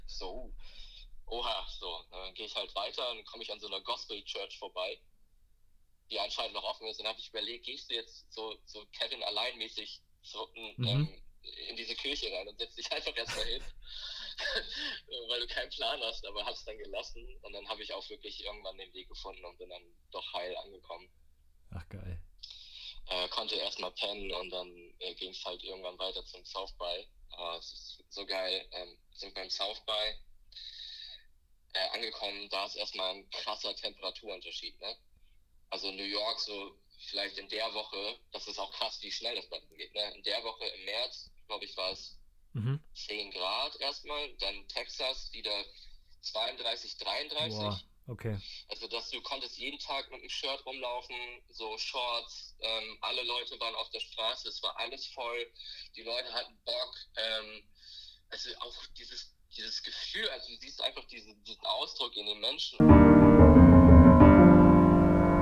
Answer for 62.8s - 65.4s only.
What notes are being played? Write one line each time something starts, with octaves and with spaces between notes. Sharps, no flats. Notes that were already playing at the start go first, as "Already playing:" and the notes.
Already playing: D#3 A#3
G2
D#3
G2
G1
F2
G1
G1
G1
G2
F3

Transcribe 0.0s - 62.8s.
So, oha, so, dann gehe ich halt weiter und komme ich an so einer Gospel Church vorbei, die anscheinend noch offen ist. Und dann habe ich überlegt, gehst du jetzt so, so Kevin alleinmäßig so, mhm. ähm, in diese Kirche rein und setzt dich einfach erstmal hin, weil du keinen Plan hast, aber hab's dann gelassen und dann habe ich auch wirklich irgendwann den Weg gefunden und bin dann doch heil angekommen. Ach geil. Äh, konnte erstmal pennen und dann äh, ging es halt irgendwann weiter zum South by. Äh, es ist so geil. Ähm, sind beim South by äh, angekommen, da ist erstmal ein krasser Temperaturunterschied. Ne? Also New York so vielleicht in der Woche, das ist auch krass, wie schnell das dann geht. Ne? In der Woche im März glaube ich, war es mhm. 10 Grad erstmal. Dann Texas wieder 32, 33. Boah, okay. Also, dass du konntest jeden Tag mit einem Shirt rumlaufen, so Shorts. Ähm, alle Leute waren auf der Straße, es war alles voll. Die Leute hatten Bock. Ähm, also auch dieses dieses Gefühl, also du siehst einfach diesen, diesen Ausdruck in den Menschen,